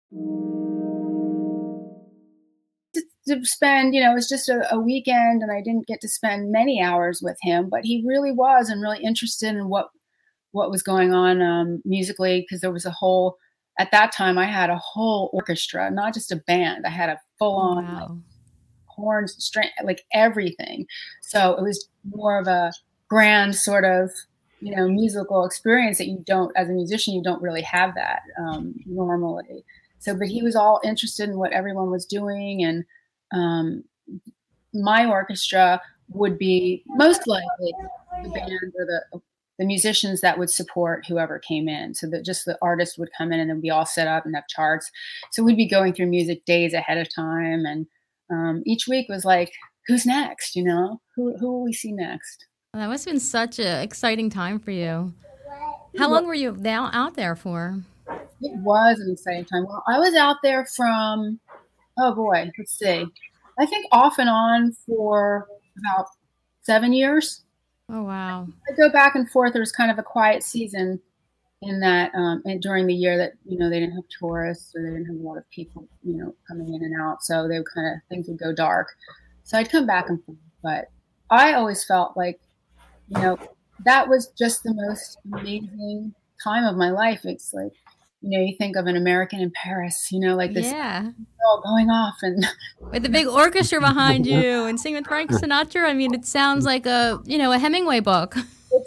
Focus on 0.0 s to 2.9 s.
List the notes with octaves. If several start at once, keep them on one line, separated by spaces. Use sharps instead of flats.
F3 G3 G#3 A#3 D#4